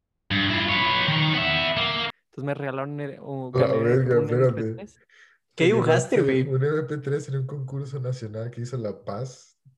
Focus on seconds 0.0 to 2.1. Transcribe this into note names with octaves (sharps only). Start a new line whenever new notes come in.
G2
E4 F4
B4 C#5
D#3
B3 E5
A#3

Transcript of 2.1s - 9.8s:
Entonces me regalaron el- un, La gané verga, un espérate. MP3. ¿Qué dibujaste, güey? Un MP3 en un concurso nacional que hizo La Paz,